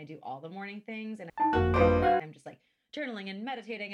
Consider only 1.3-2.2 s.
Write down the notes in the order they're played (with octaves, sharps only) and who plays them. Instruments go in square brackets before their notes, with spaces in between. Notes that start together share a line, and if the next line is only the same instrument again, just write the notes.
[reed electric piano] D#4 A5
[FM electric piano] G1 F2 A#3 [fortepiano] F#4 [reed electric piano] F#6
[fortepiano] G2 B4 C5 [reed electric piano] F4 D#5 D6
[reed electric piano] F#4 C6 F#6 [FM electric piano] F5 G#6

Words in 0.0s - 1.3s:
i do all the morning things and